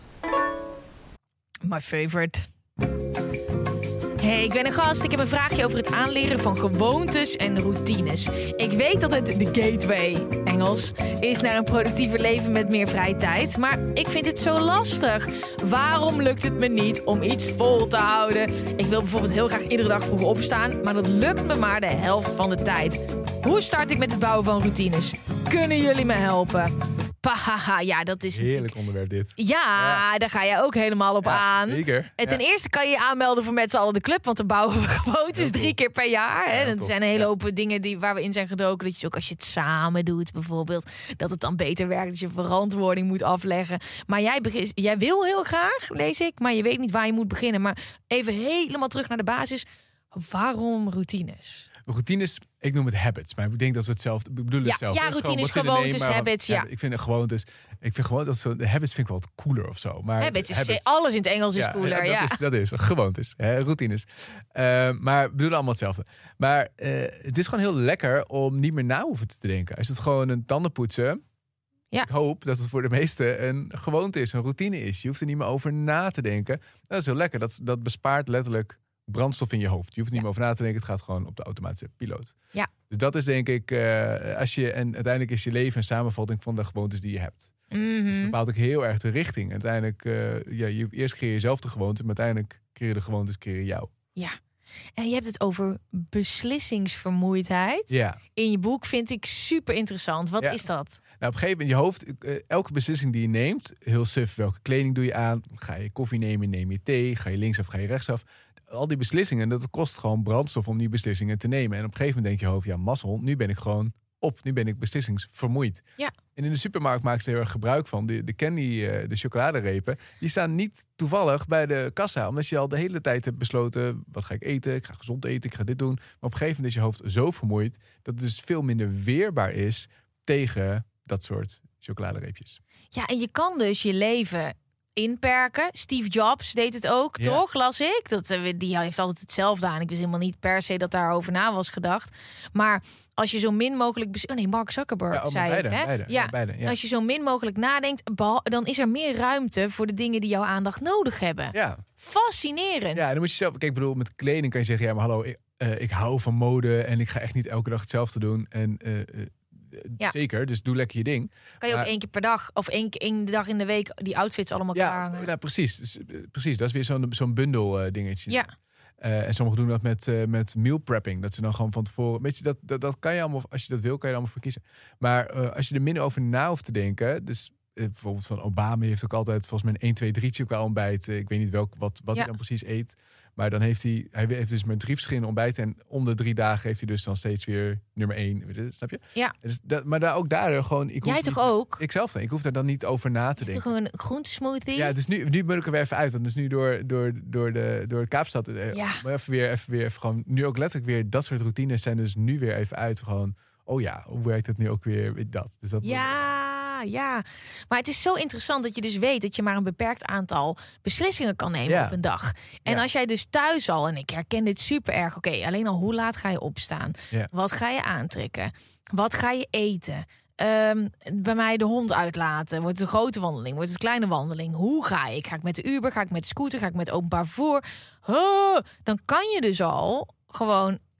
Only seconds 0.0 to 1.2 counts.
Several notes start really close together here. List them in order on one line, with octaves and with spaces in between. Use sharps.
E4 A4 C#5 D4